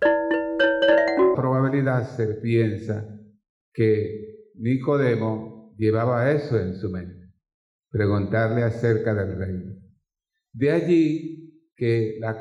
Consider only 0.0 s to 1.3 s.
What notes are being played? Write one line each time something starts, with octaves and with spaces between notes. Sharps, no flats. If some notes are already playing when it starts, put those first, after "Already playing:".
E4 B4 D5
E4 B4
E4 B4 C#5
C#5
E4 B4 D5
E5
F#5
C#4 F#4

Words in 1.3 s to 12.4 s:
probabilidad se piensa que Nicodemo llevaba eso en su mente, preguntarle acerca del reino. De allí que la